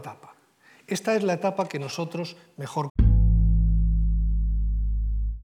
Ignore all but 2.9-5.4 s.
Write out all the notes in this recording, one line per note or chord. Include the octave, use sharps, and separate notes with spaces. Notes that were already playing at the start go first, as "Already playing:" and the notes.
G#1 E3